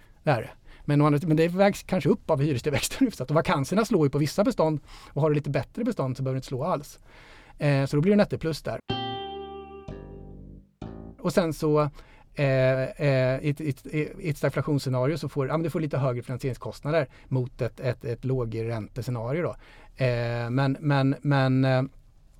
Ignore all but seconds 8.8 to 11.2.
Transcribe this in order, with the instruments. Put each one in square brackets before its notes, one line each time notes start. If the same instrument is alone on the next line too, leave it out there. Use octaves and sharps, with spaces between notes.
[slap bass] A#2 C4 [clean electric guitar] G4
[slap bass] D2
G1 F2
A1 F2